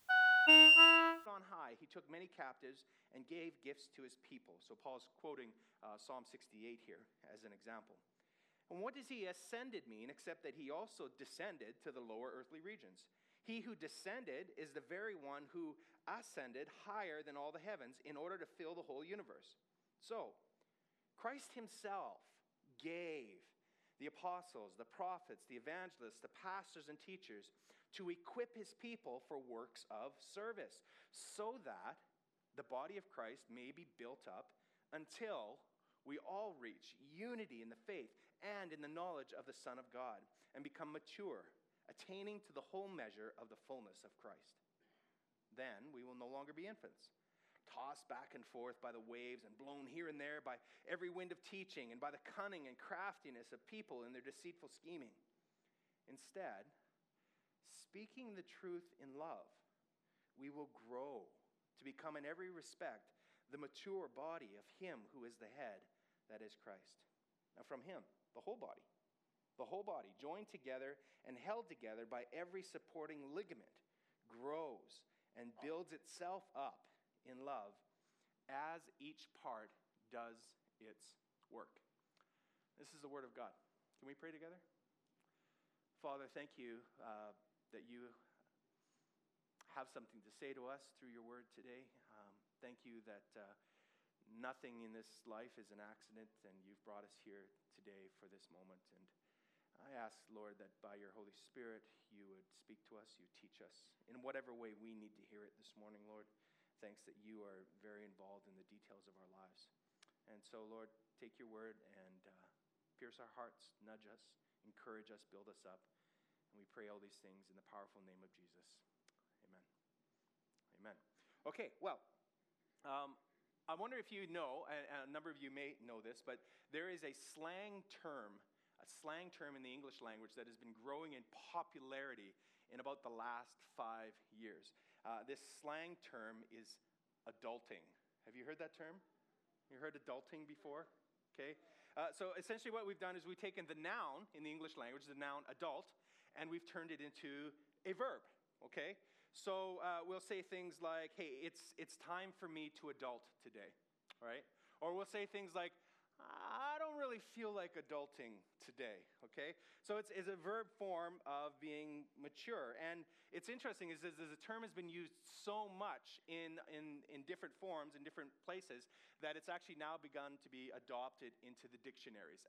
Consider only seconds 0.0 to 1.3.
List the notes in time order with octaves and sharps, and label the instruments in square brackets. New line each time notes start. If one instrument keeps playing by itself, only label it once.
[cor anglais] F#5
[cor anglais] D#4 [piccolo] F7
[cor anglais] E4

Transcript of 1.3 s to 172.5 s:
on high, he took many captives and gave gifts to his people. So Paul's quoting uh, Psalm 68 here as an example. And what does he ascended mean except that he also descended to the lower earthly regions? He who descended is the very one who ascended higher than all the heavens in order to fill the whole universe. So, Christ himself gave the apostles, the prophets, the evangelists, the pastors, and teachers to equip his people for works of service, so that the body of Christ may be built up until we all reach unity in the faith and in the knowledge of the Son of God and become mature, attaining to the whole measure of the fullness of Christ. Then we will no longer be infants tossed back and forth by the waves and blown here and there by every wind of teaching and by the cunning and craftiness of people in their deceitful scheming. Instead, speaking the truth in love, we will grow to become in every respect the mature body of Him who is the head, that is Christ. Now, from Him, the whole body, the whole body, joined together and held together by every supporting ligament, grows and builds itself up in love as each part does its work. This is the Word of God. Can we pray together? Father, thank you uh, that you have something to say to us through your Word today. Um, thank you that. Uh, nothing in this life is an accident, and you've brought us here today for this moment. And I ask, Lord, that by your Holy Spirit, you would speak to us, you teach us in whatever way we need to hear it this morning, Lord. Thanks that you are very involved in the details of our lives. And so, Lord, take your word and uh, pierce our hearts, nudge us, encourage us, build us up. And we pray all these things in the powerful name of Jesus. Amen. Amen. Okay, well, um, I wonder if you know, and a number of you may know this, but there is a slang term, a slang term in the English language that has been growing in popularity in about the last five years. Uh, this slang term is adulting. Have you heard that term? You heard adulting before? Okay. Uh, so essentially, what we've done is we've taken the noun in the English language, the noun adult, and we've turned it into a verb. Okay. So uh, we'll say things like, hey, it's, it's time for me to adult today, right? Or we'll say things like, I don't really feel like adulting today, okay? So it's, it's a verb form of being mature. And it's interesting is, is, the term has been used so much in, in, in different forms, in different places, that it's actually now begun to be adopted into the dictionaries